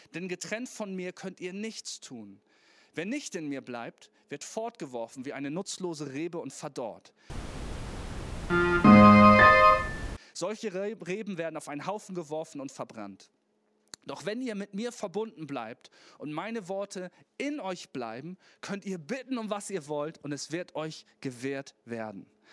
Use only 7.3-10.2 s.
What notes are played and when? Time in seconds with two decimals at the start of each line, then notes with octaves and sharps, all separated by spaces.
8.50 F3
8.84 G#2 C5 D#5
9.39 A6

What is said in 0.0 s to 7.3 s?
Denn getrennt von mir könnt ihr nichts tun. Wer nicht in mir bleibt, wird fortgeworfen wie eine nutzlose Rebe und verdorrt.